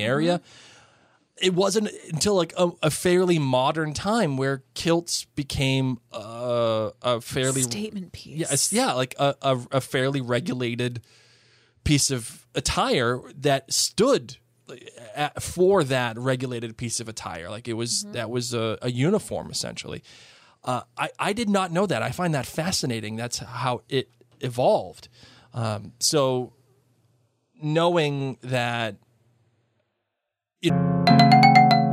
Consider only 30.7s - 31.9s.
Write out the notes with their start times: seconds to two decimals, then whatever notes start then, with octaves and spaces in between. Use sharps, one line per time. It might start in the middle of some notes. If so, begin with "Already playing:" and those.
Already playing: F2 C#3 F3
31.07 C#3 E3 A3 C4 F5
31.19 F5
31.32 F#5
31.43 G5
31.55 F#5
31.71 F5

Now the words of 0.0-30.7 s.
area. Mm-hmm. It wasn't until like a, a fairly modern time where kilts became uh, a fairly Statement piece. yeah, yeah, like a, a, a fairly regulated piece of attire that stood at, for that regulated piece of attire. Like it was that was a, a uniform essentially. Uh, I I did not know that. I find that fascinating. That's how it evolved. Um, so knowing that you